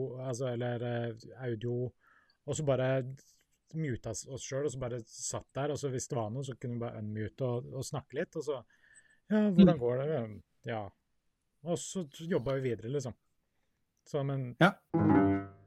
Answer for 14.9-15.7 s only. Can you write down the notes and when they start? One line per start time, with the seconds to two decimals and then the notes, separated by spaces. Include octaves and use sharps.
14.94 E3
14.99 G#2
15.04 D#3
15.09 F#2
15.15 G2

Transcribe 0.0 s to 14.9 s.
altså eller eh, audio, og så bare muta oss sjøl, og så bare satt der, og så hvis det var noe, så kunne vi bare unmute og, og snakke litt, og så Ja, hvordan går det? Ja. Og så jobba vi videre, liksom. Som en Ja.